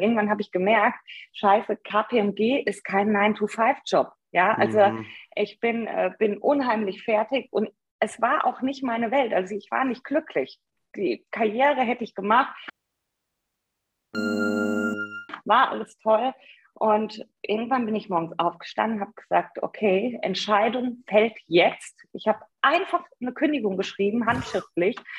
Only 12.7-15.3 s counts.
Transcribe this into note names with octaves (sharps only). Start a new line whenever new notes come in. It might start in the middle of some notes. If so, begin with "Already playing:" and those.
G#2 A3 A#3 F6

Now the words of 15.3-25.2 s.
war alles toll. Und irgendwann bin ich morgens aufgestanden, habe gesagt, okay, Entscheidung fällt jetzt. Ich habe einfach eine Kündigung geschrieben, handschriftlich.